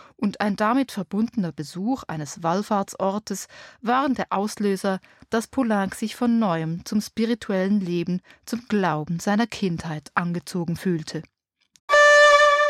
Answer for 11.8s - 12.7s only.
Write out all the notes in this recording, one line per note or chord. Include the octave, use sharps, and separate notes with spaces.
D5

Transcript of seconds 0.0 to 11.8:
und ein damit verbundener Besuch eines Wallfahrtsortes waren der Auslöser, dass Poulenc sich von neuem zum spirituellen Leben, zum Glauben seiner Kindheit angezogen fühlte.